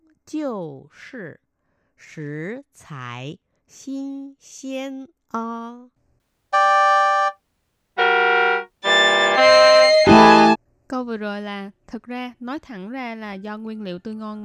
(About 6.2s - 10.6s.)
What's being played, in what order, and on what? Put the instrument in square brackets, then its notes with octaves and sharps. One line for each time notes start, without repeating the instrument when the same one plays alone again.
[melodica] D5 G5
[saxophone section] G3 F#4 A#4
[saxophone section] A#2 E3 G3 [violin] A6
[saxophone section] C4 [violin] D#5 C7
[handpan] A3 E4 G4 [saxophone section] G#4 B4 D#5 [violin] G#5 A5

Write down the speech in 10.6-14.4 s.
Câu vừa rồi là thực ra, nói thẳng ra là do nguyên liệu tươi ngon